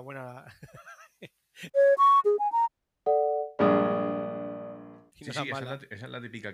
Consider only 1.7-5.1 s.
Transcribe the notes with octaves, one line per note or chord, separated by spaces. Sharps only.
C#5
C#6
G#4
G#5
A#5
A4 D5 F#5
A#1 G2 G#3 D5 D#6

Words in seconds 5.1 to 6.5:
sí, esa es, la, típica